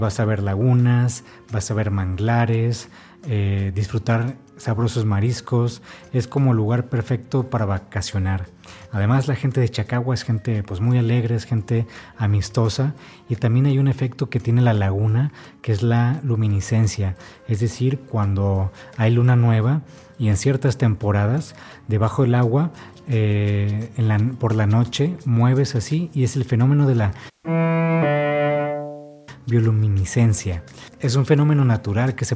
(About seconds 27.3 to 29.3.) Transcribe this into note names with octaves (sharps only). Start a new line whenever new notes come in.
E3
D3